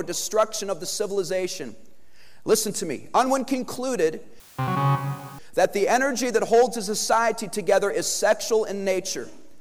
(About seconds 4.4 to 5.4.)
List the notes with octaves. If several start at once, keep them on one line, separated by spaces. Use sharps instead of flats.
C3
F#3
C#3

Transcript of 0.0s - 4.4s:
destruction of the civilization. Listen to me. Unwin concluded